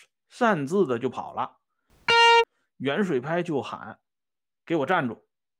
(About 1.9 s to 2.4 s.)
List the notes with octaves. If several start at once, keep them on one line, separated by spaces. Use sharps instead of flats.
A#4